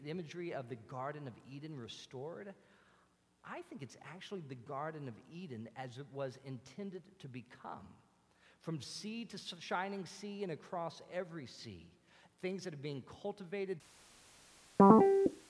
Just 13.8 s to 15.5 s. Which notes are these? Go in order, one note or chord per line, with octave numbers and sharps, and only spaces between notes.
G3
A3
G4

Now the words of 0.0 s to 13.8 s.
imagery of the Garden of Eden restored. I think it's actually the Garden of Eden as it was intended to become. From sea to shining sea and across every sea, things that are being cultivated,